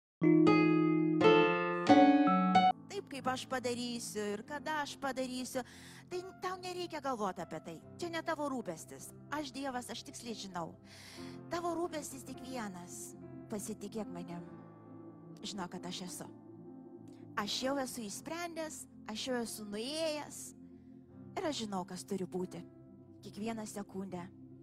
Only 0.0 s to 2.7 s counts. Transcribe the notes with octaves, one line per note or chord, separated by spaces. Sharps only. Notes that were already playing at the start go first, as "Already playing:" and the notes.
E3 D#4 F4
G#4
F3 A4
C#4 D4 F#5
F#3 E6
F#5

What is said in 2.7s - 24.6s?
taip kaip aš padarysiu ir kada aš padarysiu, tai tau nereikia galvoti apie tai. Čia ne tavo rūpestis. Aš Dievas, aš tiksliai žinau. Tavo rūpestis tik vienas. Pasitikėk manim žinok, kad aš esu. Aš jau esu įsprendęs, aš jau esu nuėjęs ir aš žinau, kas turi būti. Kiekvieną sekundę